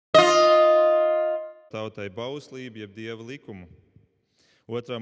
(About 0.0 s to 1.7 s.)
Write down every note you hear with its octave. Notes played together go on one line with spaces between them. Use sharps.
F4 D#5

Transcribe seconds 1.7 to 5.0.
tautai bauslību, jeb dieva likumu. Otrā